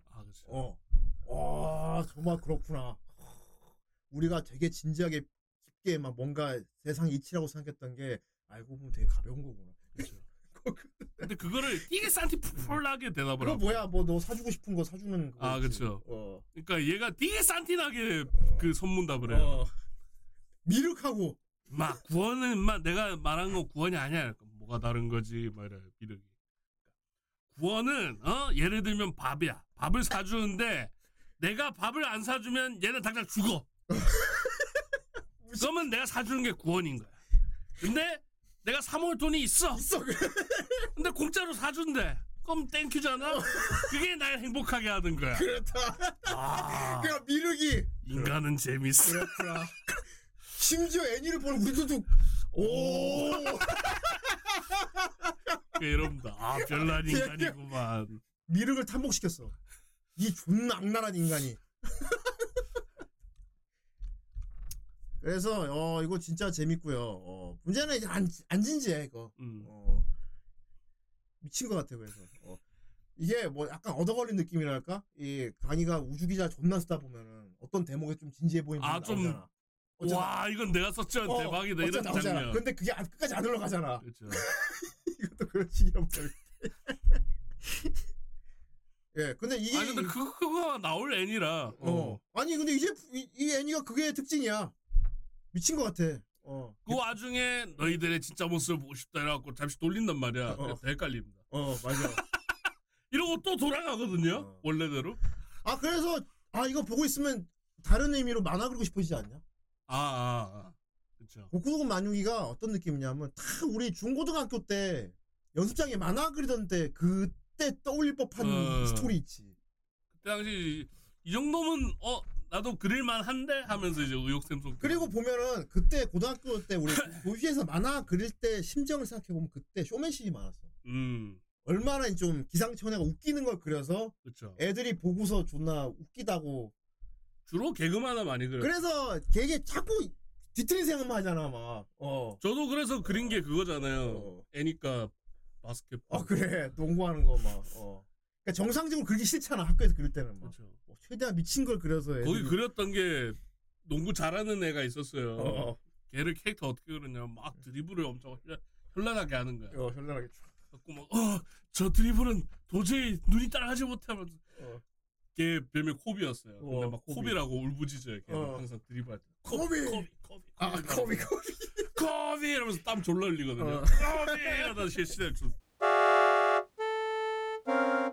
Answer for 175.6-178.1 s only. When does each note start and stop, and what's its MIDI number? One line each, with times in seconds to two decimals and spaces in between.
175.82 176.57 66
175.82 176.57 68
175.82 176.57 74
175.82 176.57 76
175.82 176.57 77
176.79 177.55 69
177.67 178.07 60
177.67 178.07 61
177.67 178.07 70
177.67 178.07 77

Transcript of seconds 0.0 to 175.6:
아 그치 어. 와, 정말 그렇구나. 우리가 되게 진지하게 깊게 막 뭔가 세상 이치라고 생각했던 게 알고 보면 되게 가벼운 거구나. 그쵸. 근데 그거를 되게 산티풀하게 대답을 그거 하고 뭐야? 뭐 너 사주고 싶은 거 사주는 거. 아, 그쵸. 어. 그러니까 얘가 되게 산티나게 그 선문답을 해요 어. 미륵하고 막 구원은 막 내가 말한 거 구원이 아니야. 그러니까 뭐가 다른 거지? 막 이래 미륵이. 구원은 어 예를 들면 밥이야. 밥을 사주는데 내가 밥을 안 사주면 얘는 당장 죽어. 그러면 내가 사주는 게 구원인 거야. 근데 내가 사 먹을 돈이 있어. 있어. 근데 공짜로 사준대. 그럼 땡큐잖아. 그게 날 행복하게 하는 거야. 그렇다. 아, 그러니까 미륵이 인간은 재밌어. 그렇구나. 심지어 애니를 보는 우리들도 오. 이럽니다. 아 별난 인간이구만. 미륵을 탐복시켰어. 이 존나 악랄한 인간이. 그래서 어 이거 진짜 재밌고요. 어 문제는 이제 안, 안 진지해 이거. 음. 어 미친 것 같아 그래서. 어. 이게 뭐 약간 얻어걸린 느낌이랄까? 이 강의가 우주기자 존나 쓰다 보면은 어떤 대목에 좀 진지해 보이는 아, 좀 나오잖아. 어쩌다- 와 이건 내가 썼지만 어, 대박이다 이런 나오잖아. 장면. 근데 그게 안- 끝까지 안 올라가잖아. 그렇죠. 이것도 그런 식이란. 예, 근데 이게 아니 근데 그 그거 나올 애니라. 어. 어. 아니 근데 이제 이, 이 애니가 그게 특징이야. 미친 것 같아. 어. 그 와중에 너희들의 진짜 모습을 보고 싶다 이래갖고 잠시 돌린단 말이야. 어. 헷갈립니다. 어, 맞아. 이러고 또 돌아가거든요. 어. 원래대로. 아, 그래서 아, 이거 보고 있으면 다른 의미로 만화 그리고 싶어지지 않냐? 아, 아, 아. 그렇죠. 고쿠도군 만유기가 어떤 느낌이냐면 다 우리 중고등학교 때 연습장에 만화 그리던 때 그때 떠올릴 법한 어. 스토리 있지. 그때 당시 이 정도면 어 나도 그릴만 한데 하면서 이제 의욕샘솟. 그리고 보면은 그때 고등학교 때 우리 도시에서 만화 그릴 때 심정을 생각해 보면 그때 쇼맨십이 많았어. 음, 얼마나 좀 기상천외가 웃기는 걸 그려서 그렇죠. 애들이 보고서 존나 웃기다고. 주로 개그만화 많이 그려. 요 그래서 걔게 자꾸 뒤틀린 생각만 하잖아, 막. 어. 저도 그래서 그린 게 그거잖아요. 어. 애니까 바스켓 볼. 어, 그래. 농구하는 거 막. 어. 그러니까 정상적으로 그리기 싫잖아 학교에서 그릴 때는 막 그렇죠. 뭐 최대한 미친 걸 그려서 애들이- 거기 그렸던 게 농구 잘하는 애가 있었어요. 어, 걔를 캐릭터 어떻게 그렸냐면 막 드리블을 엄청 현란- 현란하게 하는 거야. 어 현란하게 쭉. 갖고 막, 어, 저 드리블은 도저히 눈이 따라가지 못하면서. 어. 걔 별명 코비였어요. 근데 어, 막 코비. 코비 라고 울부짖어요. 걔는 어. 항상 드리블할 때. 코비! 코비, 코비, 아 코비 코비 코비! 이러면서 땀 졸라 흘리거든요. 어. 코비! 이러다 실신해